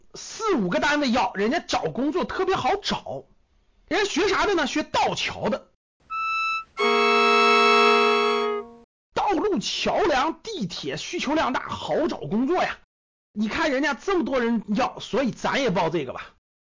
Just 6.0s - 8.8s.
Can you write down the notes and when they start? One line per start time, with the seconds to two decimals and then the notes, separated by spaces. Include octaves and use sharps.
6.12 E6
6.79 A#3 G#4 C#6 E6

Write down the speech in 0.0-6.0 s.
四五个单位要，人家找工作特别好找，人家学啥的呢？学道桥的，